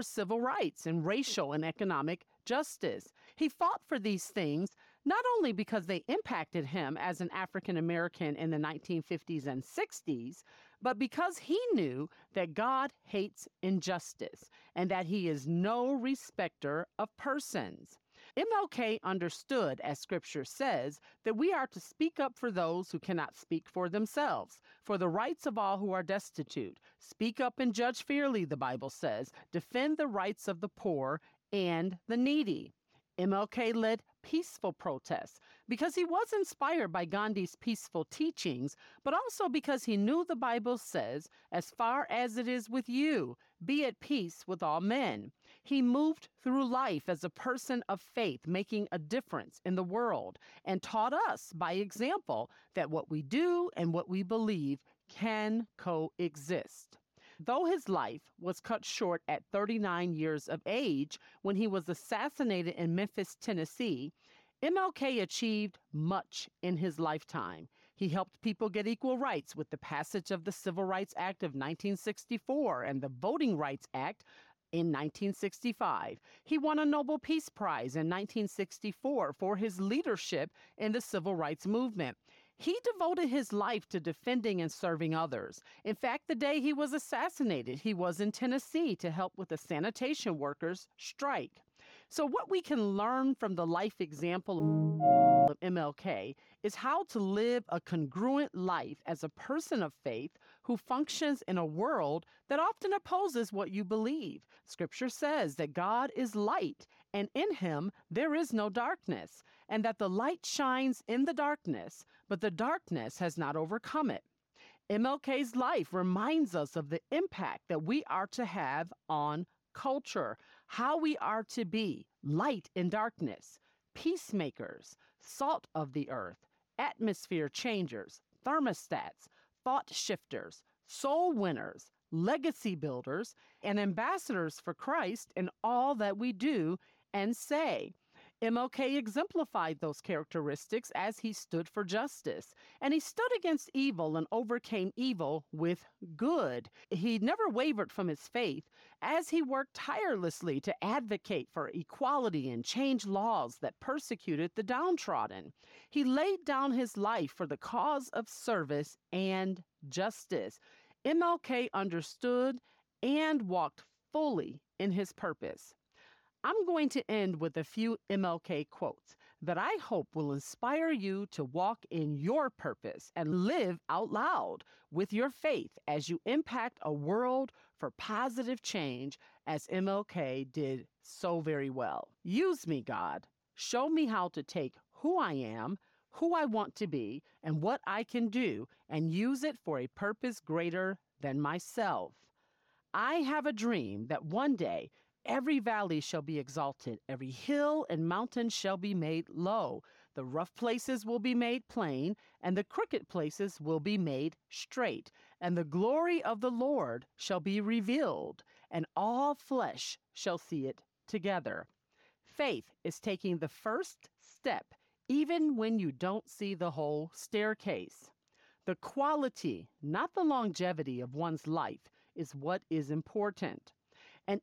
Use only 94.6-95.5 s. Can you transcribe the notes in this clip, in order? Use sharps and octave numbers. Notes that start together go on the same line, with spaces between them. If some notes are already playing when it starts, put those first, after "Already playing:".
Already playing: D#3 G#3 D#4
C3 D#3 F#3 A#3 D#4 C#5 F5